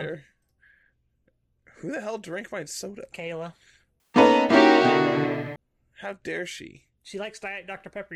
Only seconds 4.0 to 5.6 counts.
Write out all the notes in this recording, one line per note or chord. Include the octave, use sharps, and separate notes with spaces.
A#3 B3 C#4 D#4 A4 B4 A#5
A#3 C#4 D#4 E4 F#4 G4 A#4
B2 D3